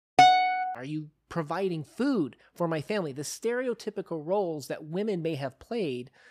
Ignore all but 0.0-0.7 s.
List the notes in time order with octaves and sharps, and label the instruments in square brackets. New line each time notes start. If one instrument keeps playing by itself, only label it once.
[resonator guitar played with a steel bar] F#5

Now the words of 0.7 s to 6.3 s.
Are you providing food for my family? The stereotypical roles that women may have played